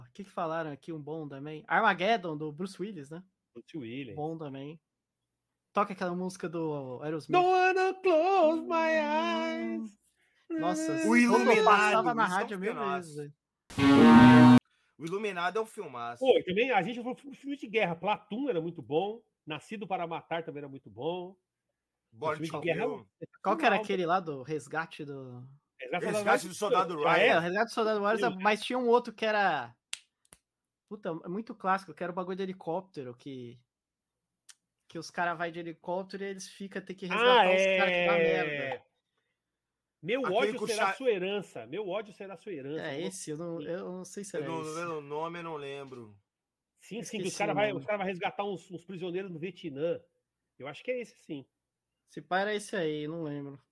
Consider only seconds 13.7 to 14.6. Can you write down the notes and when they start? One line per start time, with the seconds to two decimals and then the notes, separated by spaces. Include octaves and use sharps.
13.78 C#3
13.97 A#2 D#3
14.16 B2